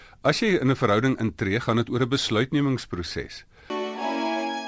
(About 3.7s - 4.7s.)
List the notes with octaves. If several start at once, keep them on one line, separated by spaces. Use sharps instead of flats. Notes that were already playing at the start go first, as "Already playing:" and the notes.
Already playing: A3 D4 F#4
A#3 C#4 E4 G#5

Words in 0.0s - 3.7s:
as jy in 'n verhouding intree gaan dit oor 'n besluitnemingsproses